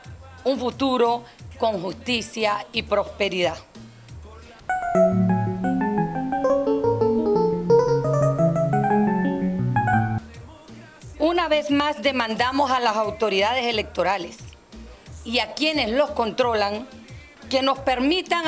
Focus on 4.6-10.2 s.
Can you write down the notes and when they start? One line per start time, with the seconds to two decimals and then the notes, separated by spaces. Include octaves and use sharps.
4.69 F#5
4.82 F5
4.95 F#3 E5
5.12 A2
5.29 F#3 G#5
5.47 F#3
5.64 C4 F#5
5.81 G#3 A5
5.98 E3 G#5
6.15 C4 G5
6.32 C#4 G5
6.44 C5
6.50 C#4 C#5
6.67 C#4 A4
6.84 A2 A#4
7.01 A#3 A4
7.19 D#4
7.26 G#4
7.35 F3 A4
7.53 F3
7.69 C#3 A#4
7.79 B4
7.87 C#3 A#4
8.04 C#3 D#5
8.13 D5
8.21 C#3 D#5
8.39 E3 E5
8.56 C#3 E5
8.73 G#3 F#5
8.84 G5
8.90 G#3 G#5
9.07 F#3 A5
9.25 C#4
9.42 F#3
9.59 B2
9.76 A2 G#5
9.87 F#5
9.93 A2 G5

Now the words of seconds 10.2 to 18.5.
Una vez más demandamos a las autoridades electorales y a quienes los controlan que nos permitan